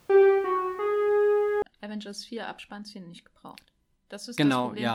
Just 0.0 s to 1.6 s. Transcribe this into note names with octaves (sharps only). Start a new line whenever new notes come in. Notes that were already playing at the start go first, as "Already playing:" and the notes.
G4
F#4
G#4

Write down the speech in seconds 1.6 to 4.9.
Avengers 4 Abspannszene nicht gebraucht. Das ist genau, das Problem, ja.